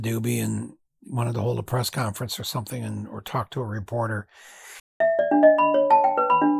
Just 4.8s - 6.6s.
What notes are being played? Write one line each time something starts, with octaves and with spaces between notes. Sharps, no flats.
E5
D5
D4
D#5
B5
C#5
A5
G5
B4
B5
D4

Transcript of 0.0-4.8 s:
doobie and wanted to hold a press conference or something and, or talk to a reporter.